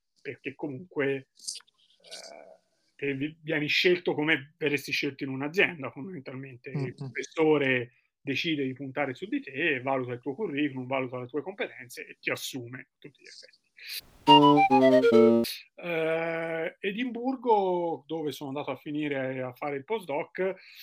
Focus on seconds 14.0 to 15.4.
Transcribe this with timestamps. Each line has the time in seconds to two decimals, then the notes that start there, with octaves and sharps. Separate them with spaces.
14.28 D3 A#5
14.42 B5
14.56 G5
14.70 C3 G#5
14.81 E5
14.91 D#5
15.02 A#4
15.12 A#2 A4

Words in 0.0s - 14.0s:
perché comunque eh, vieni scelto come verresti scelto in un'azienda, fondamentalmente. Mm-hmm. Il professore decide di puntare su di te, valuta il tuo curriculum, valuta le tue competenze e ti assume a tutti gli effetti.